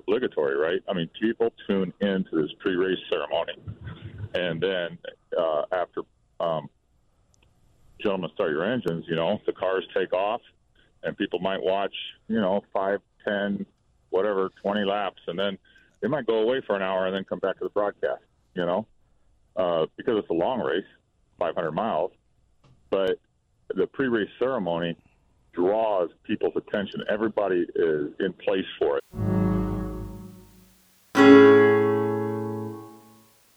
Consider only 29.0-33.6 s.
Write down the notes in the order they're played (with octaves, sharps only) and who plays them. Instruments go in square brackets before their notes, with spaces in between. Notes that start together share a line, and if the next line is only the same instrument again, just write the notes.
[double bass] G#1 F#3
[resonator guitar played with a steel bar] A2 C#4 G#4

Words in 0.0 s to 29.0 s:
obligatory, right? I mean, people tune into this pre-race ceremony, and then uh, after um, gentlemen start your engines, you know, the cars take off and people might watch, you know, five, ten, whatever, 20 laps, and then they might go away for an hour and then come back to the broadcast, you know, uh, because it's a long race, 500 miles. But the pre race ceremony draws people's attention. Everybody is in place for